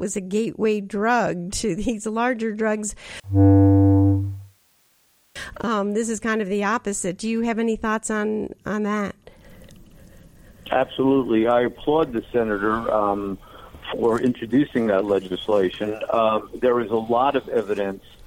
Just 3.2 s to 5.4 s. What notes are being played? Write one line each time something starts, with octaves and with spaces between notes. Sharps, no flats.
G2